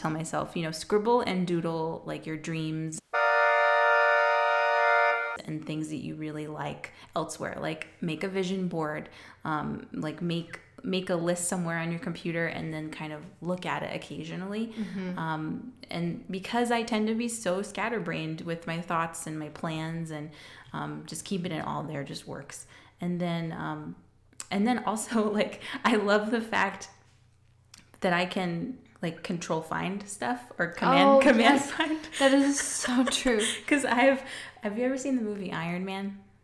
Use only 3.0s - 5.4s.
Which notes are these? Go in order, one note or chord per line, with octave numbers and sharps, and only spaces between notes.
A#4 D5 F5 F#5 D#6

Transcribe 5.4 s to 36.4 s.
and things that you really like elsewhere. Like make a vision board, um, like make make a list somewhere on your computer and then kind of look at it occasionally. Um, and because I tend to be so scatterbrained with my thoughts and my plans and um, just keeping it all there just works. And then um, and then also like I love the fact that I can like control find stuff or command Oh, command yes. find That is so true. because I've have you ever seen the movie Iron Man?